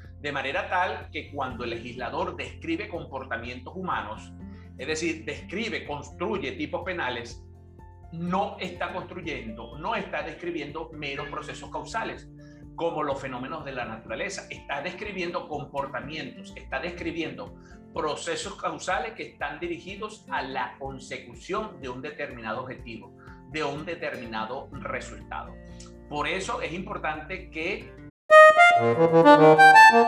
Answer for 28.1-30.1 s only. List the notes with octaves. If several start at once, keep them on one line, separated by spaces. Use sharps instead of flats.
D#5
F5
A#2
E3
E3
D4
D#3
G5
A5
A#3